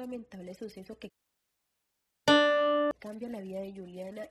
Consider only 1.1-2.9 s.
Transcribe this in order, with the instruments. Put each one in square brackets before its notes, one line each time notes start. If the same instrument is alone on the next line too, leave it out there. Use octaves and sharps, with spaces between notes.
[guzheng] D4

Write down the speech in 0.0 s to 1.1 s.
lamentable suceso que